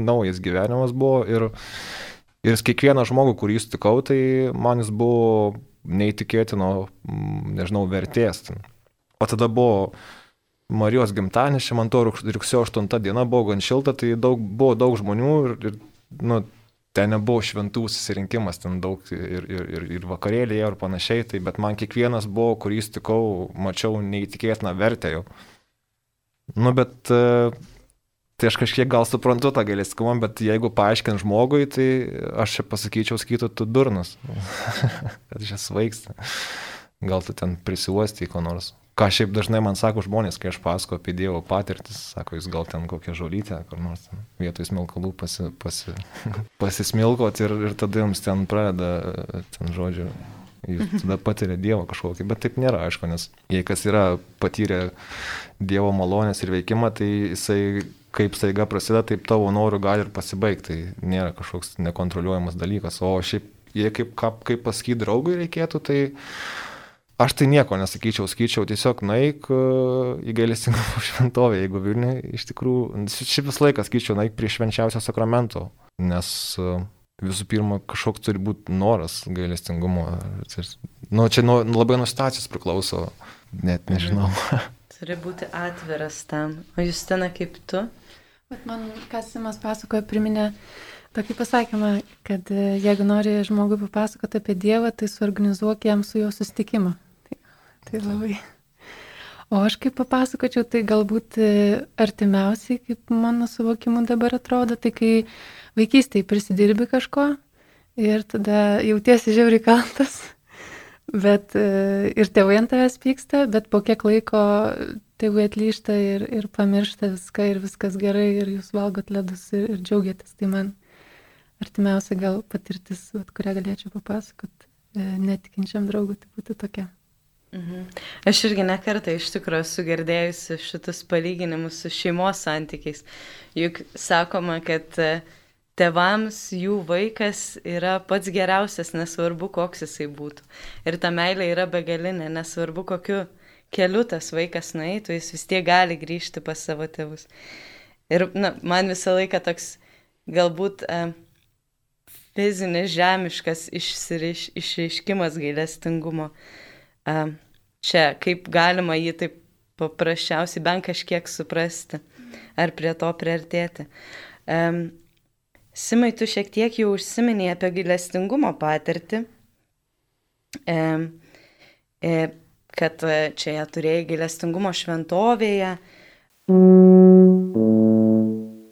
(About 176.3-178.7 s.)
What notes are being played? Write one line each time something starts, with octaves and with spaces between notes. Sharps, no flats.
F#3
A2